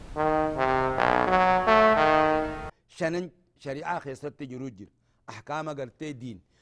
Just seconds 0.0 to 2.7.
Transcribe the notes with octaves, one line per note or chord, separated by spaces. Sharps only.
D#3
C3
B1
F#3
A3
D#3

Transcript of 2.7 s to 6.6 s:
شنن شريعة خيست جروجر أحكام قرتي دين.